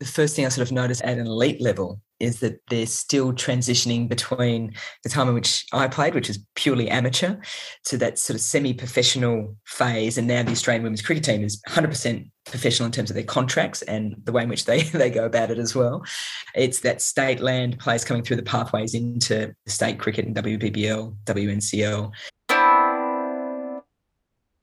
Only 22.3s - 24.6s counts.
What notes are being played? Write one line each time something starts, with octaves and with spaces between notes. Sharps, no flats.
B3 C4 D4 E4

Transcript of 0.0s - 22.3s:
The first thing I sort of noticed at an elite level is that they're still transitioning between the time in which I played, which is purely amateur, to that sort of semi-professional phase. And now the Australian women's cricket team is 100% professional in terms of their contracts and the way in which they, they go about it as well. It's that state land players coming through the pathways into state cricket and WBBL, WNCL.